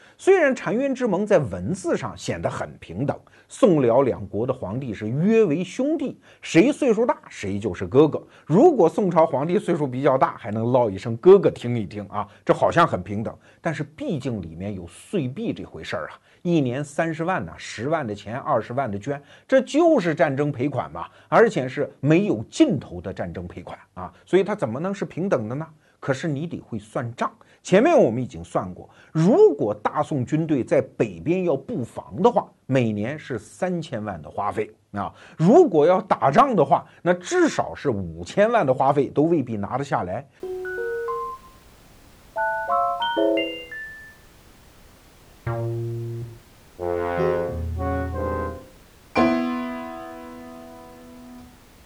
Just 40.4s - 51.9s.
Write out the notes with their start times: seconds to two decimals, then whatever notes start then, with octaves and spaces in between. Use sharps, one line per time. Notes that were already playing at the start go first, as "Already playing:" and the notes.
40.43 F#4
40.65 F#6
40.78 A#4
41.08 C6
42.36 E5 A5 F#6
42.68 C#5 F5 C6 C#6 E6
43.00 A#5 F#6 G7
43.17 E4 G#4 C5 C#5 E5
43.37 B4 C7 F7
43.71 A6
45.47 A#2
46.80 F2
47.17 E3 F#4 G#4
47.48 E2 A#2
47.77 C#3 F#3 F#4
48.12 G#1 G2 C5
49.16 B3 E4 C6 D7